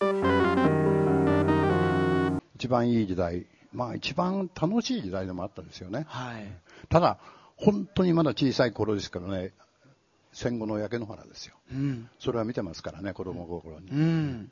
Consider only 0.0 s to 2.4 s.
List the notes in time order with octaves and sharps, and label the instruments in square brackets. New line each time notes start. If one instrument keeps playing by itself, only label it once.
[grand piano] G3 [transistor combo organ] D5
[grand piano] F#2 [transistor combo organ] C5
[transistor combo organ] B4
F#4
[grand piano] F#2 [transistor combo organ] F4
[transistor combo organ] C4
[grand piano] D#3
G3
F#2
[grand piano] F#2 [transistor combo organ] D4
[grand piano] D#3 [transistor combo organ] D#4
[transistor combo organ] G4
[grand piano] F3 [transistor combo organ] F#4
[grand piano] F#2
F#2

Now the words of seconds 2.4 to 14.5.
一番いい時代。まあ一番楽しい時代でもあったんですよね。はい。ただ、本当にまだ小さい頃ですからね、戦後の焼け野原ですよ。うん。それは見てますからね、子供心に。うん。